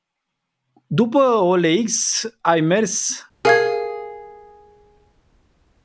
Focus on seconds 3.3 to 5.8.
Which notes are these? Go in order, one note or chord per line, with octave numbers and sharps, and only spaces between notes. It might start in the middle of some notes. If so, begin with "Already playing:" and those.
G#4 A#4 F5 G#6